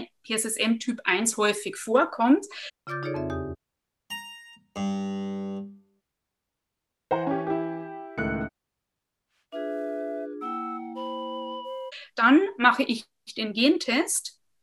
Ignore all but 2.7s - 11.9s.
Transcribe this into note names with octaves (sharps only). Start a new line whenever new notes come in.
C#3 F4 D5 D6 G6 A6
D#4 F4 G#4 A4 C#5 D5
F2 C4 E5
E2 G4 D#6
A#5
G2
E3 C5 F#5 A#5
C#4 G4
E4 G4
C#2 A2 D#3 F#6 C#7
D4 F4 G#4 B4 E5
A#3 E4 F#5 G5 E6
C5 B5
C5